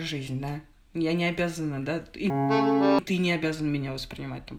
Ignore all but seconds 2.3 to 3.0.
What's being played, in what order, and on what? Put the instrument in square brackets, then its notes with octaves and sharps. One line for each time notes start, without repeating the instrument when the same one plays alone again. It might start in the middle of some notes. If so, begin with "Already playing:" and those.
Already playing: [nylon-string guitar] C#3
[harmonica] A3
G3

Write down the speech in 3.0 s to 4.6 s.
ты не обязан меня воспринимать там